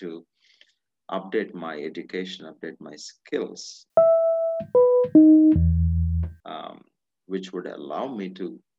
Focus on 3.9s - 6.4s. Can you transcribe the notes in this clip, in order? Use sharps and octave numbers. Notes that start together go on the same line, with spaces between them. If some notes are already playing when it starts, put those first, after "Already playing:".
E5
B4
D#4
E2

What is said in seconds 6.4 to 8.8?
um, which would allow me to